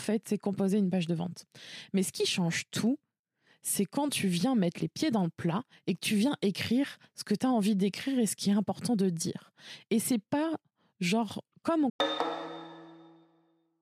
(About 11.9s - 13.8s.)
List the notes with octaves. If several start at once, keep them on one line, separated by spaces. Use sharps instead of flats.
D#3 C#5
E3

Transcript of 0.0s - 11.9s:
fait c'est composé une page de vente. Mais ce qui change tout, c'est quand tu viens mettre les pieds dans le plat et que tu viens écrire ce que tu as envie d'écrire et ce qui est important de dire. Et c'est pas genre comme